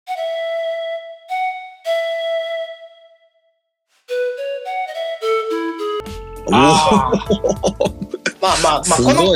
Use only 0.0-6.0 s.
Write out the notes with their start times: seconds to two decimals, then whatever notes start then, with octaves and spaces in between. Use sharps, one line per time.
0.08 F#5
0.17 E5
1.29 F#5
1.85 E5
4.09 B4
4.37 C#5
4.65 F#5
4.87 D#5
4.94 E5
5.21 A4
5.50 E4
5.78 G#4